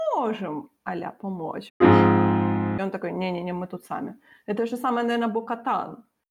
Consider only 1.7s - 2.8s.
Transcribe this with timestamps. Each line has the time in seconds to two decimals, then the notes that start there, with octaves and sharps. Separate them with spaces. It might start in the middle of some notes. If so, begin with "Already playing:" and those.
1.80 G#2 F3 C4 F4 G#4